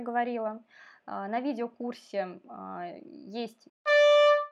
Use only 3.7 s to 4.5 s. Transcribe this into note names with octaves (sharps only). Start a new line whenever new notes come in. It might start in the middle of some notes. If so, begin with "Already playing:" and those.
D5